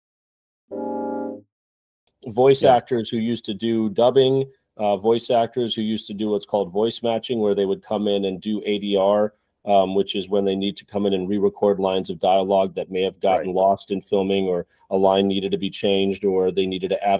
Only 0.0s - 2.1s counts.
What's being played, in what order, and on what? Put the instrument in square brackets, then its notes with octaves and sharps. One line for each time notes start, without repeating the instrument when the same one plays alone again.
[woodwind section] G#2 G3 A#3 C#4